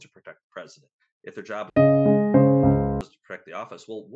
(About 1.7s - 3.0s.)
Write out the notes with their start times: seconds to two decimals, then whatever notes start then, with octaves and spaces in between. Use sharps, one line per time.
1.76 C#3 D#5
2.06 G#3
2.34 C#3 C5
2.63 C#2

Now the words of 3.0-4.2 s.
is to protect the office? Well,